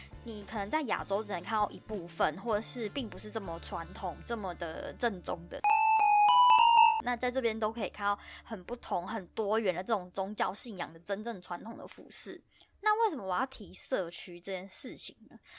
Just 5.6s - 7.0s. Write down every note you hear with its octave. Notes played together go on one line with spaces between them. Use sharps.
G#5
A5
G#5
B5
A5
A#5
A5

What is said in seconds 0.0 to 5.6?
你可能在亚洲只能看到一部分，或者是并不是这么传统、这么的正宗的。